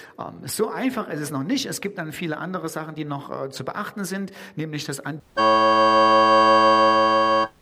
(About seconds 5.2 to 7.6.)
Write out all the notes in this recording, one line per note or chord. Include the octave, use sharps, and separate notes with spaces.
A2 C#5 G6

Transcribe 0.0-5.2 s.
ähm, so einfach ist es noch nicht. Es gibt dann viele andere Sachen, die noch äh, zu beachten sind, nämlich dass an